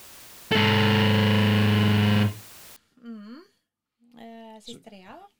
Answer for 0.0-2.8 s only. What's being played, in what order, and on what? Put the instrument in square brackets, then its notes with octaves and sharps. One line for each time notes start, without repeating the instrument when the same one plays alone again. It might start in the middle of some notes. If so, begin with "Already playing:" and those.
[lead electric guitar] G#2 A4